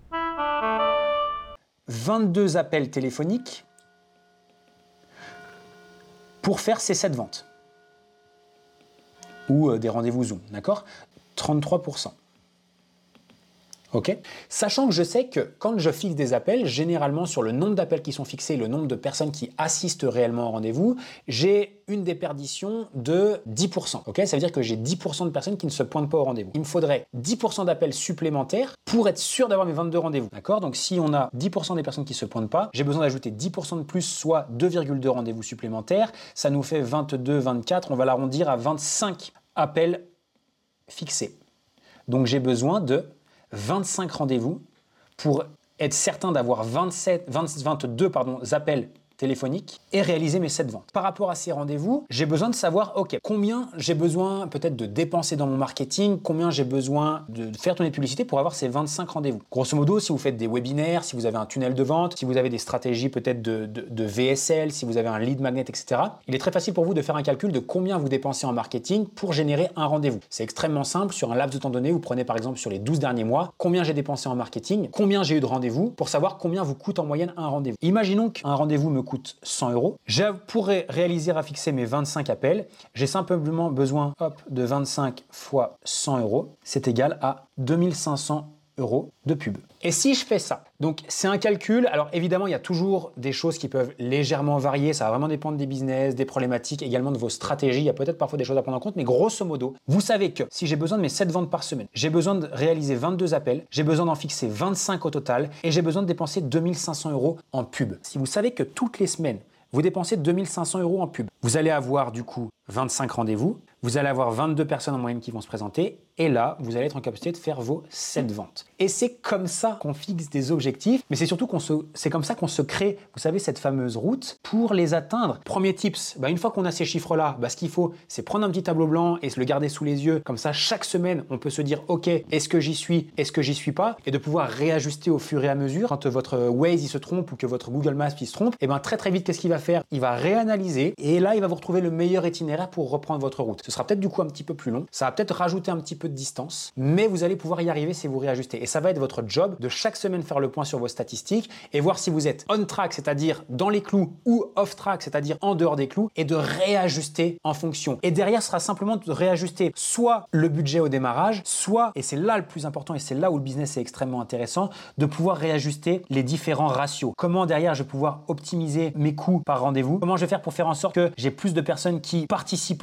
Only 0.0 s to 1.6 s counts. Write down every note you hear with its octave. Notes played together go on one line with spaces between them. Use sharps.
E4
D4
A3
D5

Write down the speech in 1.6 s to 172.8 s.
22 appels téléphoniques pour faire ces 7 ventes. Ou euh, des rendez-vous Zoom, d'accord? 33%. Ok Sachant que je sais que quand je fixe des appels, généralement sur le nombre d'appels qui sont fixés, le nombre de personnes qui assistent réellement au rendez-vous, j'ai une déperdition de 10%. Ok Ça veut dire que j'ai 10% de personnes qui ne se pointent pas au rendez-vous. Il me faudrait 10% d'appels supplémentaires pour être sûr d'avoir mes 22 rendez-vous. D'accord Donc si on a 10% des personnes qui se pointent pas, j'ai besoin d'ajouter 10% de plus, soit 2,2 rendez-vous supplémentaires. Ça nous fait 22, 24. On va l'arrondir à 25 appels fixés. Donc j'ai besoin de 25 rendez-vous pour être certain d'avoir 27, 22 pardon, appels téléphoniques et réaliser mes 7 ventes. Par rapport à ces rendez-vous, j'ai besoin de savoir, OK, combien j'ai besoin peut-être de dépenser dans mon marketing, combien j'ai besoin de faire tourner de publicité pour avoir ces 25 rendez-vous. Grosso modo, si vous faites des webinaires, si vous avez un tunnel de vente, si vous avez des stratégies peut-être de, de, VSL, si vous avez un lead magnet, etc., il est très facile pour vous de faire un calcul de combien vous dépensez en marketing pour générer un rendez-vous. C'est extrêmement simple. Sur un laps de temps donné, vous prenez par exemple sur les 12 derniers mois, combien j'ai dépensé en marketing, combien j'ai eu de rendez-vous pour savoir combien vous coûte en moyenne un rendez-vous. Imaginons qu'un rendez-vous me coûte 100 euros. Pour réaliser à fixer mes 25 appels, j'ai simplement besoin hop, de 25 fois 100 euros. C'est égal à 2500 euros de pub. Et si je fais ça Donc c'est un calcul. Alors évidemment, il y a toujours des choses qui peuvent légèrement varier. Ça va vraiment dépendre des business, des problématiques, également de vos stratégies. Il y a peut-être parfois des choses à prendre en compte, mais grosso modo, vous savez que si j'ai besoin de mes 7 ventes par semaine, j'ai besoin de réaliser 22 appels, j'ai besoin d'en fixer 25 au total et j'ai besoin de dépenser 2500 euros en pub. Si vous savez que toutes les semaines, vous dépensez 2500 euros en pub. Vous allez avoir du coup 25 rendez-vous, vous allez avoir 22 personnes en moyenne qui vont se présenter, et là, vous allez être en capacité de faire vos 7 ventes. Et c'est comme ça qu'on fixe des objectifs, mais c'est surtout qu'on se, c'est comme ça qu'on se crée, vous savez, cette fameuse route pour les atteindre. Premier tips, bah une fois qu'on a ces chiffres-là, bah ce qu'il faut, c'est prendre un petit tableau blanc et se le garder sous les yeux. Comme ça, chaque semaine, on peut se dire, ok, est-ce que j'y suis, est-ce que j'y suis pas, et de pouvoir réajuster au fur et à mesure. Quand votre Waze il se trompe ou que votre Google Maps il se trompe, et ben très très vite, qu'est-ce qu'il va faire? Il va réanalyser et là, il va vous retrouver le meilleur itinéraire pour reprendre votre route. Ce sera peut-être du coup un petit peu plus long, ça va peut-être rajouter un petit peu de distance, mais vous allez pouvoir y arriver si vous réajustez. Et ça va être votre job de chaque semaine faire le point sur vos statistiques et voir si vous êtes on track, c'est-à-dire dans les clous, ou off track, c'est-à-dire en dehors des clous, et de réajuster en fonction. Et derrière, ce sera simplement de réajuster soit le budget au démarrage, soit, et c'est là le plus important, et c'est là où le business est extrêmement intéressant, de pouvoir réajuster les différents ratios. Comment derrière je vais pouvoir optimiser mes coûts par rendez-vous? Comment je vais faire pour faire en sorte que j'ai plus de personnes qui participent